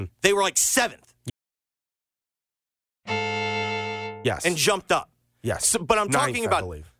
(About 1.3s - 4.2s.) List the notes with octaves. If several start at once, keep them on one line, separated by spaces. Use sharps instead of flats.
G#2 A4 F5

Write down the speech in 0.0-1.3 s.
They were like seventh, Mm-hmm.